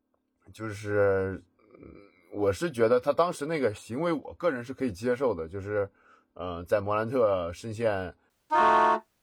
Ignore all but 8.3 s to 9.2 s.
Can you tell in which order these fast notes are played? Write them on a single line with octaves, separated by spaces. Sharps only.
D#4 F4 F#4 A3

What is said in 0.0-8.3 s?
就是，嗯我是觉得他当时那个行为，我个人是可以接受的，就是，呃，在莫兰特深陷